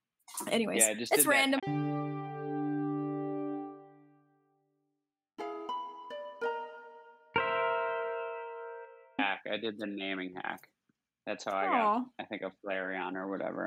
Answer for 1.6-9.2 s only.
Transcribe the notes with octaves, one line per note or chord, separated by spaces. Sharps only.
D3 G4
E4 G#4 F5
B5
D5
A#4 D#5 A#5
A#4 C5 E5